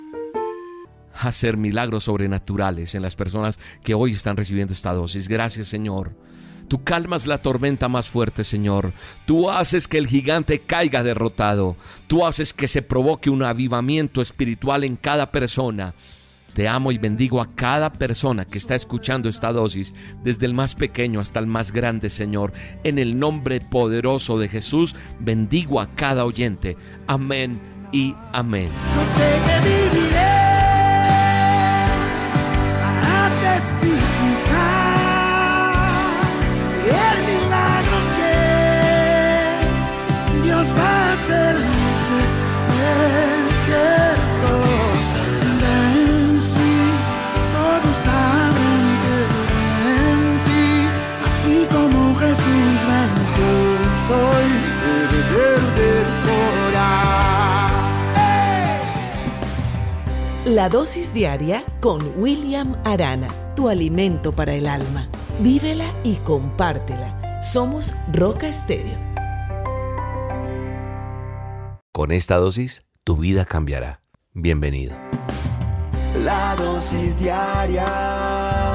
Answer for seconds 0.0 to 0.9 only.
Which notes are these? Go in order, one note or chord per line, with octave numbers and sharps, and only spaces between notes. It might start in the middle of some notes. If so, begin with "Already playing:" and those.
Already playing: D#4
A#4
F4 A4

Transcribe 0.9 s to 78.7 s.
hacer milagros sobrenaturales en las personas que hoy están recibiendo esta dosis. Gracias Señor. Tú calmas la tormenta más fuerte, Señor. Tú haces que el gigante caiga derrotado. Tú haces que se provoque un avivamiento espiritual en cada persona. Te amo y bendigo a cada persona que está escuchando esta dosis, desde el más pequeño hasta el más grande, Señor. En el nombre poderoso de Jesús, bendigo a cada oyente. Amén y amén. El La dosis diaria con William Arana, tu alimento para el alma. Vívela y compártela. Somos Roca Estéreo. Con esta dosis, tu vida cambiará. Bienvenido. La dosis diaria